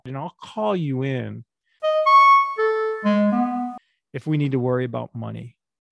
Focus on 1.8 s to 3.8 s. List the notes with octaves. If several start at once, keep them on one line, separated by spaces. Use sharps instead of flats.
D#5
C#6
A4
G#3
B3